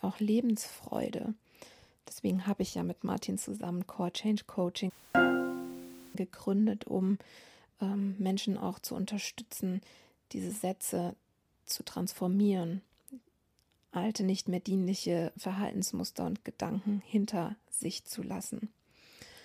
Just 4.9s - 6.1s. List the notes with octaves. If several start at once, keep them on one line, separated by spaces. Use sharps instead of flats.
C4 F4 F5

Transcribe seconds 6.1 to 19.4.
gegründet, um ähm, Menschen auch zu unterstützen, diese Sätze zu transformieren, alte, nicht mehr dienliche Verhaltensmuster und Gedanken hinter sich zu lassen.